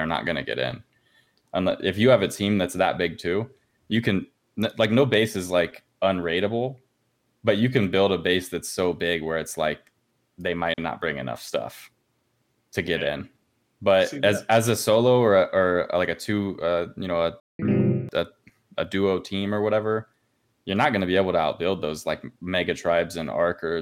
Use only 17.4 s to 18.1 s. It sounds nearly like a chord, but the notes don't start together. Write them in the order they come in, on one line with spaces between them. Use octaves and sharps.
E3 G#2 C3 G3 F3